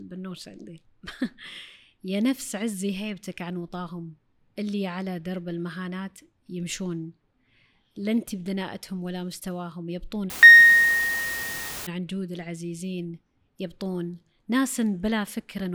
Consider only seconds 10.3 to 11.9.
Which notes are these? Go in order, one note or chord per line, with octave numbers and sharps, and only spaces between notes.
A#6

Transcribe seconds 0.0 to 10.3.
بال notes عندي. يا نفس عزي هيبتك عن وطاهم اللي على درب المهانات يمشون. لا انت بدناءتهم ولا مستواهم. يبطون